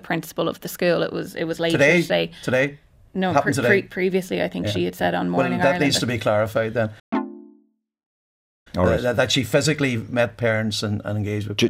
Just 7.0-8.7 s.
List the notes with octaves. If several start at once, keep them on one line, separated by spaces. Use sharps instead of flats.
A3 C4 D4 F4